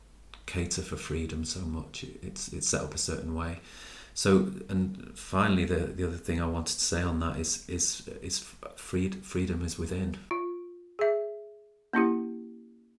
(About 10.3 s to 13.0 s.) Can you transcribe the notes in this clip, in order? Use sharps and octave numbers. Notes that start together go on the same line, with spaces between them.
F4
G#4 E5
A#3 C#4 E4 G4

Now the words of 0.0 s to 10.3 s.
cater for freedom so much. It's it's set up a certain way. So and finally, the the other thing I wanted to say on that is is is freed, freedom is within.